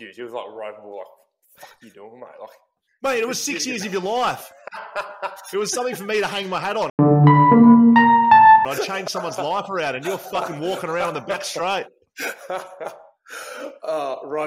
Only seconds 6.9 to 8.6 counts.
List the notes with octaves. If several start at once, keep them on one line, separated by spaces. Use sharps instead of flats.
D3
B5
A#3
A#5
A5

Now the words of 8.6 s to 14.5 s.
I'd change someone's life around, and you're fucking walking around on the back straight. uh.